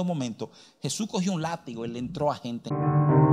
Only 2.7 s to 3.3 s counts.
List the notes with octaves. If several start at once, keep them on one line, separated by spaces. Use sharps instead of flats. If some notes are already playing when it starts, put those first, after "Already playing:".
Already playing: D3 D#3 G3
D3
C3 D#3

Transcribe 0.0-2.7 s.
dos momentos Jesús cogió un látigo y le entró a gente